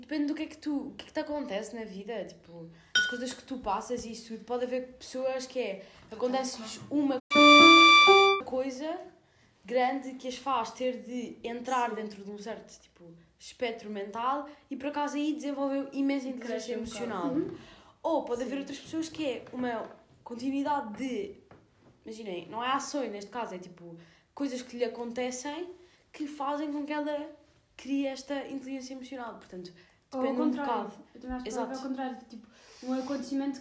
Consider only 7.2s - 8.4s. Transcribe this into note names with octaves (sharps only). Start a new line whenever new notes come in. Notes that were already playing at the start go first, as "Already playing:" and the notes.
D4 D6
E4
G4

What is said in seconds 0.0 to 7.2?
depende do que é que tu, o que é que te acontece na vida, tipo, as coisas que tu passas e isso tudo. Pode haver pessoas que é, acontece uma